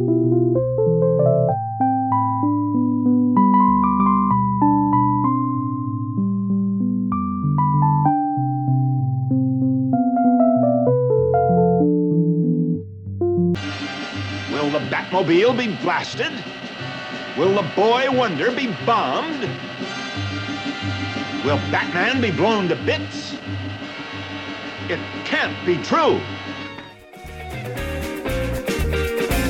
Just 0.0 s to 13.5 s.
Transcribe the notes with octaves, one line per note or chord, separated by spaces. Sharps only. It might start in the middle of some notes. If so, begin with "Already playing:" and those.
Already playing: B2 B3 F4 G4
E4
B2
F4
C2 C5
A4
E3
C5
C3 D5
E5
A2 G5
C4 G5
A2 B5
D4
B3
B3
G3 B5
B5
C6
D2
D6
G3 D6
C6
B2 B5
D4 A5
B2 B5
C4 C6
A2
A2
G3
G3
B3
F2 D6
D3
B5
D3
A5
D4 G5
C3
C3
A2
C4
C4
B3 F5
F5
B3
E5
B2
D5
C3 B4
A4
F2
F5
F3
A4
D4
E3
B3
G2
G2
F4
F3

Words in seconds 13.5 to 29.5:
Will the Batmobile be blasted? Will the Boy Wonder be bombed? Will Batman be blown to bits? It can't be true.